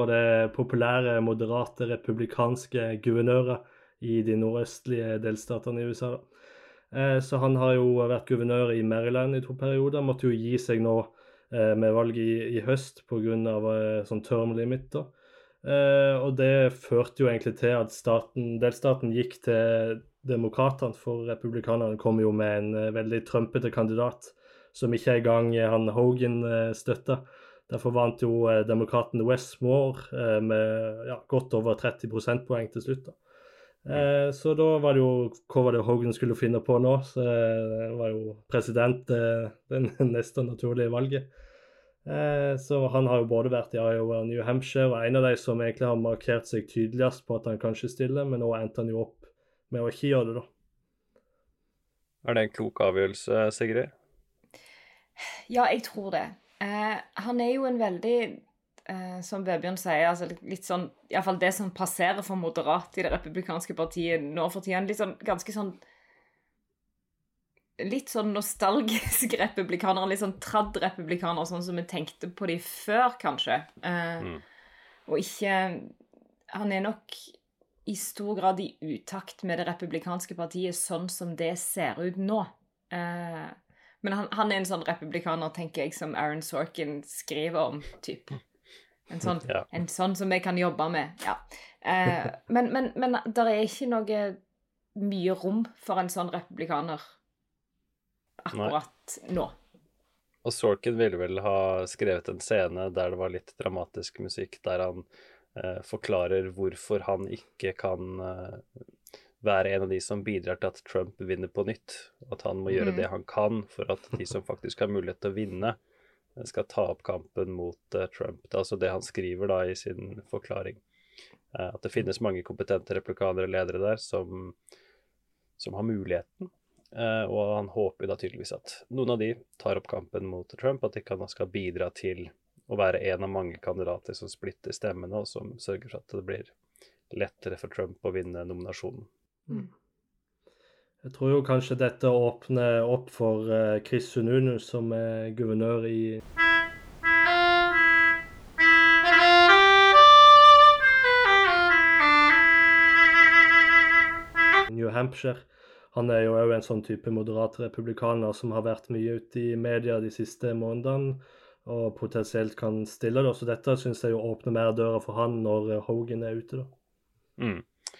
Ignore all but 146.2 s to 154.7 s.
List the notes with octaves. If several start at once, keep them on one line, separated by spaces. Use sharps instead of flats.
E4
E4
F4
E4
E4
F4
E4
F4
G4
D5
C5
B4
G4
F4
E4
D4
E4
E4
G4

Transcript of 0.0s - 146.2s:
og Det er populære, moderate, republikanske guvernører i de nordøstlige delstatene i USA. Eh, Så han har jo vært guvernør i Maryland i to perioder. Måtte jo gi seg nå eh, med valget i, i høst pga. sånn term limit. da. Eh, og det førte jo egentlig til at staten, delstaten gikk til demokratene, for republikanerne kom jo med en eh, veldig trumpete kandidat som ikke engang eh, han Hogan støtta. Derfor vant jo eh, demokraten Westmore eh, med ja, godt over 30 prosentpoeng til slutt. da. Eh, så da var det jo hva var det Hogan skulle finne på nå? Så eh, var jo president eh, det neste naturlige valget. Eh, Så han har jo både vært i Iowa og New Hampshire, og en av de som egentlig har markert seg tydeligst på at han kanskje stiller, men nå endte han jo opp med å ikke gjøre det, da. Er det en klok avgjørelse, Sigrid? Ja, jeg tror det. Eh, han er jo en veldig eh, Som Vebjørn sier, altså litt sånn Iallfall det som passerer for moderat i det republikanske partiet nå for tida. Litt sånn ganske sånn Litt sånn nostalgisk republikaner, litt sånn tradd republikaner, sånn som vi tenkte på de før, kanskje. Eh, Og ikke Han er nok i stor grad i utakt med det republikanske partiet sånn som det ser ut nå. Eh, men han, han er en sånn republikaner, tenker jeg, som Aaron Sorkin skriver om, typ. En sånn, Ja. en sånn som jeg kan jobbe med. Ja. Eh, men men, men det er ikke noe mye rom for en sånn republikaner akkurat nå. Og Sorkin ville vel ha skrevet en scene der det var litt dramatisk musikk, der han eh, forklarer hvorfor han ikke kan eh, være en av de som bidrar til at Trump vinner på nytt. At han må gjøre det han kan for at de som faktisk har mulighet til å vinne, skal ta opp kampen mot uh, Trump. Det er altså det han skriver da i sin forklaring. Uh, at det finnes mange kompetente replikanere og ledere der som, som har muligheten. Uh, og han håper da tydeligvis at noen av de tar opp kampen mot Trump, at de kan, skal bidra til å være en av mange kandidater som splitter stemmene, og som sørger for at det blir lettere for Trump å vinne nominasjonen. Jeg tror jo kanskje dette åpner opp for eh, Chris Sununu, som er guvernør i